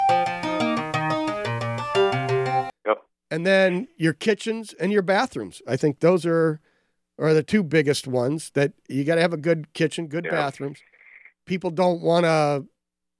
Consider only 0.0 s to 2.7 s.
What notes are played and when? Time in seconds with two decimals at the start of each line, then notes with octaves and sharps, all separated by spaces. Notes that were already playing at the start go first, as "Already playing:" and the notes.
Already playing: G5
0.09 F3
0.26 F3
0.43 D#4
0.60 A#3
0.77 D#3
0.94 D#3
1.10 D#4
1.27 G#3
1.45 A#2
1.61 A#2
1.78 D4
1.95 G3 F5
2.12 C3
2.29 C3
2.46 C4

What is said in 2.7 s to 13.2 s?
Yep. And then your kitchens and your bathrooms. I think those are are the two biggest ones that you got to have a good kitchen, good Yeah. bathrooms. People don't want to